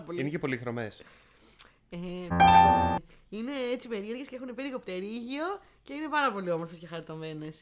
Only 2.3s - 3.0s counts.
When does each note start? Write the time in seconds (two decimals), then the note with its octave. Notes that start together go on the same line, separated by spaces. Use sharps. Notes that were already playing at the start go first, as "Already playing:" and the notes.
Already playing: F2
2.40 F3 G5
2.47 A5
2.54 G5
2.64 E2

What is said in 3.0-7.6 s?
είναι έτσι περίεργες και έχουν περίεργο πτερίγιο και είναι πάρα πολύ όμορφες και χαριτωμένες.